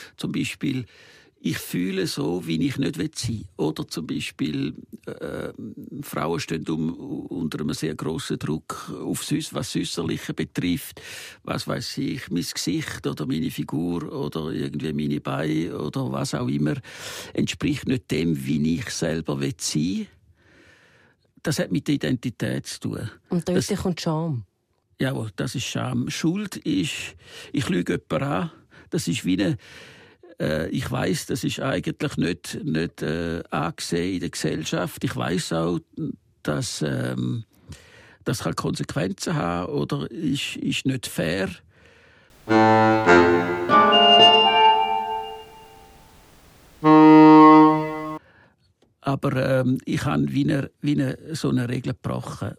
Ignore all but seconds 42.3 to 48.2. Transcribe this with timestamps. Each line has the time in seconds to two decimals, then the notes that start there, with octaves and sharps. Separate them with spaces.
42.50 A2
43.07 F2
43.69 G#3 A3 D4 D6
43.92 F5 F7
44.19 A4
44.45 G5 A5
46.85 D#3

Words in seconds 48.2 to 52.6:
Aber ähm, ich habe wie eine, wie eine, so eine Regel gebrochen.